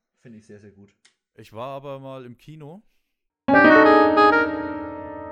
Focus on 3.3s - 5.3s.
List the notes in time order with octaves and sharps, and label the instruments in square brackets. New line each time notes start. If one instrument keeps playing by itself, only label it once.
[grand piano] C#4
[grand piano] D4 [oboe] G4
[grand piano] D#4
[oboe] F#4
[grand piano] A4
[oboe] G#4
G#4
A#4